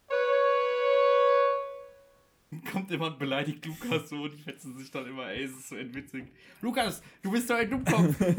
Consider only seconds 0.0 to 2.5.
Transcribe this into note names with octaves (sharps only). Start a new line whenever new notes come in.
B4 C#5